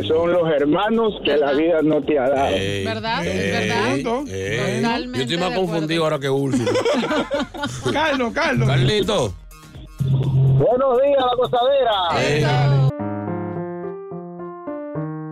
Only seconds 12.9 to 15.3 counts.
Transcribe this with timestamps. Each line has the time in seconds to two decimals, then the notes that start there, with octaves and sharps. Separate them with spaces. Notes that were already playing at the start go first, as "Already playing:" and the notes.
Already playing: D4
12.99 G#2
13.27 F3
13.56 F3
13.83 G4
14.11 F3
14.39 F4
14.67 D4
14.95 D#3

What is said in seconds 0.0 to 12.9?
son los hermanos que la vida no te ha dado. ¿Verdad? Eh, ¿Verdad? eh. Totalmente Yo estoy más confundido ahora que Úrsula. Carlos, Carlos. Carlito. Buenos días, la gozadera.